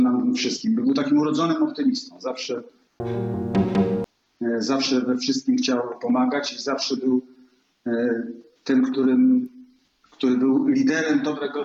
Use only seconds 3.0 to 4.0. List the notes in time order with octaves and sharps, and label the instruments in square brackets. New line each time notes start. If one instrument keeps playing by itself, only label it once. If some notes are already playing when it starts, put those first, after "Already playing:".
Already playing: [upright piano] A#2 F#4
G3
A#2
[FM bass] G2 [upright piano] F#3
[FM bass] G2 [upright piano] A#3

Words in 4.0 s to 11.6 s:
e, zawsze we wszystkim chciał pomagać i zawsze był e, tym, którym, który był liderem dobrego,